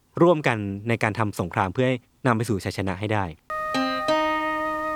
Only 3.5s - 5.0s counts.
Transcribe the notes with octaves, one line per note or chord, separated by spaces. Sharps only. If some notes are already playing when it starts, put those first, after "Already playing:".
Already playing: D#5
C4
D#4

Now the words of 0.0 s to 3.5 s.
ร่วมกันในการทำสงครามเพื่อให้นำไปสู่ชัยชนะให้ได้